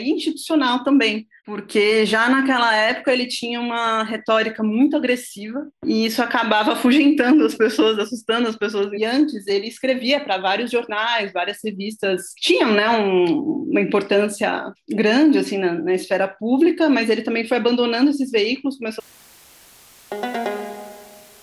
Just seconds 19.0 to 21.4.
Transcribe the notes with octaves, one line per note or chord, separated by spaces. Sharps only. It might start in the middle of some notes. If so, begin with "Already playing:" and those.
G#3
B3
A#3
G#3